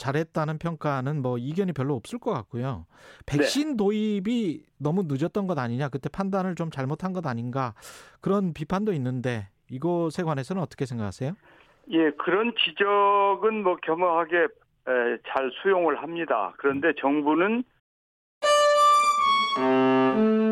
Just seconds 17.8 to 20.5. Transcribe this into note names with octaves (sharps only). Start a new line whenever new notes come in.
D5
D6
C#6
C3
A3